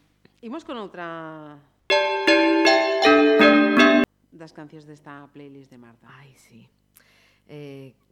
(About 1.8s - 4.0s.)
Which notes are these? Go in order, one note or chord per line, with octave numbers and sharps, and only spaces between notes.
G4 D5 A5
E4 G4 D5 A5
G4 E5 G5
D4 A4 E5 G5
A3 D4 G4 D5
B3 D4 G4 E5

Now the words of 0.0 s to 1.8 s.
imos con outra